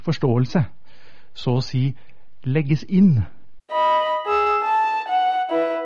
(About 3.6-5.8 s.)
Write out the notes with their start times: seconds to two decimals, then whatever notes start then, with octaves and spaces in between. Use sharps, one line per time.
3.71 D#5 B5
4.26 G#4 E6
4.63 A5
5.08 F#5
5.50 E4 B4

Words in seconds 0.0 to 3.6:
forståelse så å si legges inn